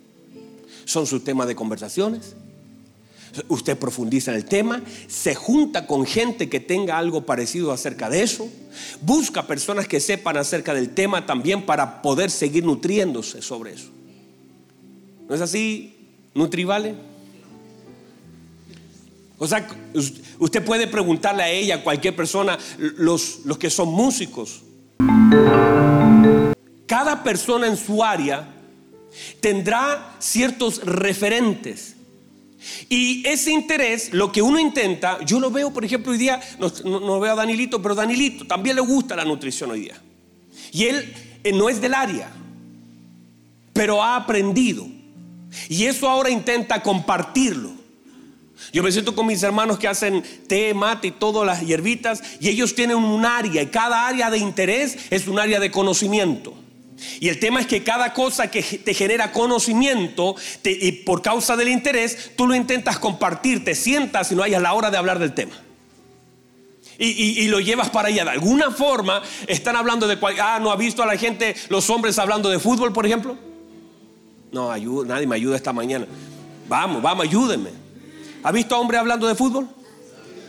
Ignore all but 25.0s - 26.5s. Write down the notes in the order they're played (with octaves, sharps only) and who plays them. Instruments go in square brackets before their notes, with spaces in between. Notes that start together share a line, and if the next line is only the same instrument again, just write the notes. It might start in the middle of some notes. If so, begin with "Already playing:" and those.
Already playing: [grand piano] A2 [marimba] C4
[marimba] A3
[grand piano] D3 [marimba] A4
[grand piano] C3
A#2
[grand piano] C3 [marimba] D4
[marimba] D3
A3
A4